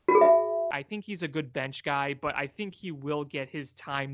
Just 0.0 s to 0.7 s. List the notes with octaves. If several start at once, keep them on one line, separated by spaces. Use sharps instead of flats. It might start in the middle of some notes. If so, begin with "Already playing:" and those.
F#4
G#4
E5